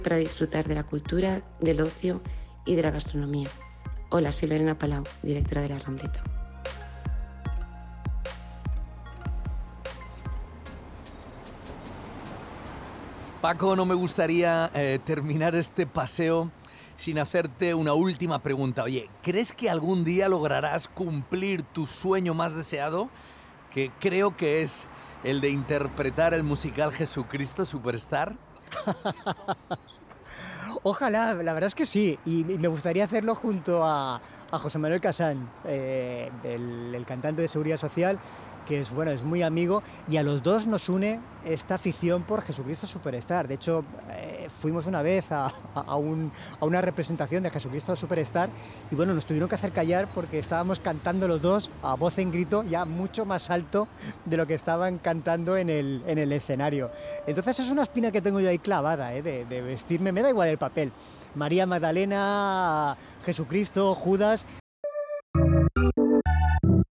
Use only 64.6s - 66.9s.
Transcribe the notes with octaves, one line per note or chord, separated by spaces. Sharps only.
D5
E2 C#3 E3 E4 C#5 D#5
D#2 B3 G4 D6 D#6 F6
B3 D4 A4
D#2 F#5 A5
F#2 B2 E3 F#3 G3 E4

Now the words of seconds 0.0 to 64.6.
para disfrutar de la cultura, del ocio y de la gastronomía. Hola, soy Lorena Palau, directora de La Rambleta. Paco, no me gustaría eh, terminar este paseo sin hacerte una última pregunta. Oye, ¿crees que algún día lograrás cumplir tu sueño más deseado? Que creo que es el de interpretar el musical Jesucristo Superstar. Ojalá, la verdad es que sí, y, me gustaría hacerlo junto a, José Manuel Casán, eh, el, cantante de Seguridad Social, que es bueno, es muy amigo y a los dos nos une esta afición por Jesucristo Superstar. De hecho, eh, fuimos una vez a, una representación de Jesucristo Superstar y bueno, nos tuvieron que hacer callar porque estábamos cantando los dos a voz en grito ya mucho más alto de lo que estaban cantando en el, en el escenario. Entonces es una espina que tengo yo ahí clavada, eh, de, de vestirme, me da igual el papel. María Magdalena, Jesucristo, Judas,